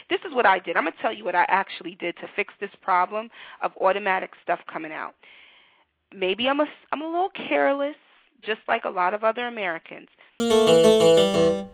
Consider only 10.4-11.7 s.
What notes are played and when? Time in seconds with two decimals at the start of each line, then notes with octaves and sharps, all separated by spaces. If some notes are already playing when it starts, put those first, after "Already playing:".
Already playing: A#3
10.50 A3
10.67 E3
10.84 A3
11.00 E3
11.17 G3
11.34 E2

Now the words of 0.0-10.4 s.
This is what I did. I'm gonna tell you what I actually did to fix this problem of automatic stuff coming out. Maybe I'm a I'm a little careless, just like a lot of other Americans